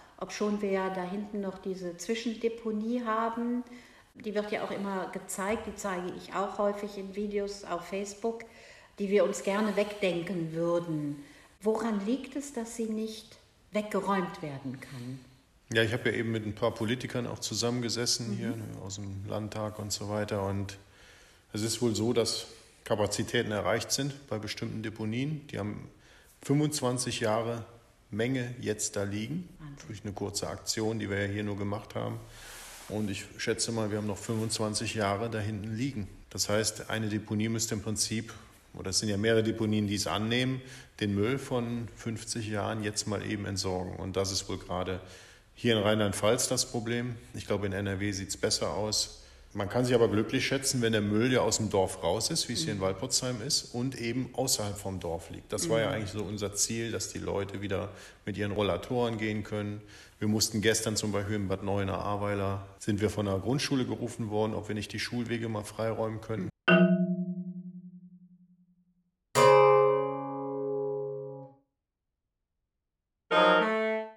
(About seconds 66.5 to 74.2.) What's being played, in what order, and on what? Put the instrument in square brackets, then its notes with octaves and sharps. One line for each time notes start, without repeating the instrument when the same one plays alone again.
[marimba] F3 F#3 F4
[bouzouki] C#3 C5 D5
[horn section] F3 F#3 D#4 A#4
A3